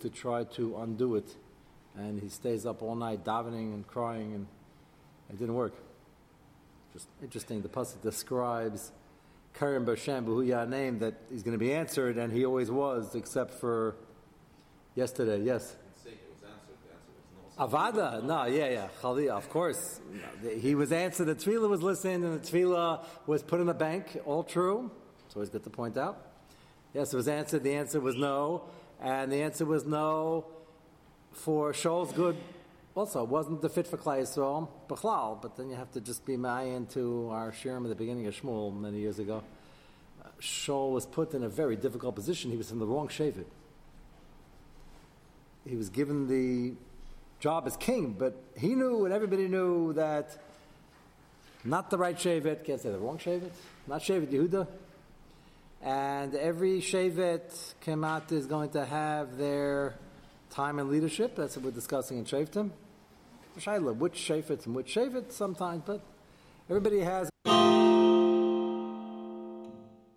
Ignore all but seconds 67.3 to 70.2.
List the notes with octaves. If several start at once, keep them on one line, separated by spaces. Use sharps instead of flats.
F3 A3 D#4 F4 G4